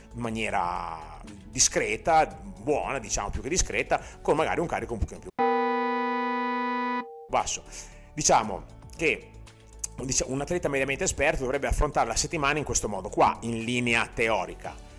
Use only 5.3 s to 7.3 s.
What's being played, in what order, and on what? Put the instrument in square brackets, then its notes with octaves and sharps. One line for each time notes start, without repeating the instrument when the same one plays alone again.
[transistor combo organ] B3 [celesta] A#4 G5